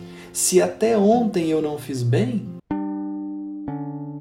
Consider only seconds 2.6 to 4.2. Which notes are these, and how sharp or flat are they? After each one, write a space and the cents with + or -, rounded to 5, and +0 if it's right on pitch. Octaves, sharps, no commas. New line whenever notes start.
G3 +0 D4 +35
D3 +0 C#4 +10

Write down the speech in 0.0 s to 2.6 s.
Se até ontem eu não fiz bem,